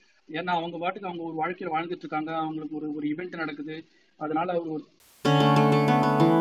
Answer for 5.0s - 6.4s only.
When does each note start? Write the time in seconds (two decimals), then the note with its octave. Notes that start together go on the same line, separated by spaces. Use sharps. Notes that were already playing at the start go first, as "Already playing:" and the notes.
5.25 D3 C#4
5.40 A3
5.56 A3
5.72 A3
5.88 B3
6.03 B3
6.20 E3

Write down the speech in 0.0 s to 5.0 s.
ஏன்னா அவங்க பாட்டுக்கு அவங்க ஒரு வாழ்க்கையில வாழ்ந்துட்டு இருக்காங்க அவங்களுக்கு ஒரு ஒரு இவெண்ட் நடக்குது. அதனால ஒரு